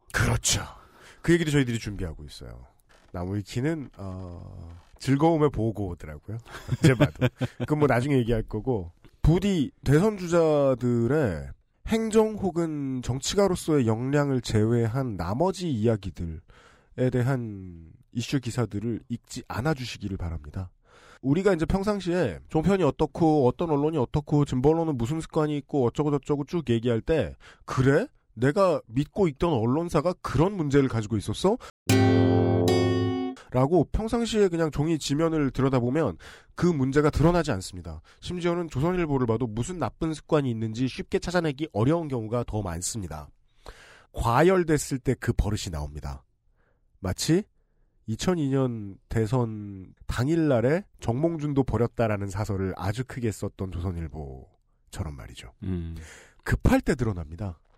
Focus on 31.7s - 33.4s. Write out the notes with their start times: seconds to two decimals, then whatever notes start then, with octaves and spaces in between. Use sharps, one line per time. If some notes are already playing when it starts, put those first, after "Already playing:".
31.89 F2 G#2 A3 C4 G4
32.68 F#4